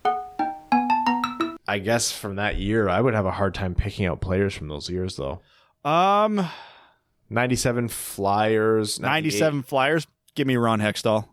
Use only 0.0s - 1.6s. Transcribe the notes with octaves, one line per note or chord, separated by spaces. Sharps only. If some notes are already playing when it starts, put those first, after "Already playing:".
G#4 F#5
D#4 G5
B3 G#5
A5
B3 A#5
E6
E4 E6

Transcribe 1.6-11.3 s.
I guess from that year, I would have a hard time picking out players from those years though. Um, 97 Flyers, ninety-seven Flyers. Give me Ron Hextall.